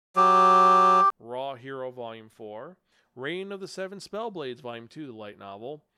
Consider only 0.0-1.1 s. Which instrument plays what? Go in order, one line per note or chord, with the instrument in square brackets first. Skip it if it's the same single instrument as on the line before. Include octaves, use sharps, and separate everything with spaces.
[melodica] F#3 G4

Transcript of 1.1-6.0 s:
Raw Hero, Volume 4. Reign of the Seven Spellblades, Volume 2, the light novel.